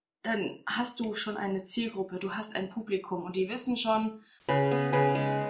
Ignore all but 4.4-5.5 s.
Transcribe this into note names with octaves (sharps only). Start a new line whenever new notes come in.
C#3 G#4 B4
B3
C#3 G#4 B4
G#3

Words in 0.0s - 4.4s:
dann hast du schon eine Zielgruppe, du hast ein Publikum und die wissen schon,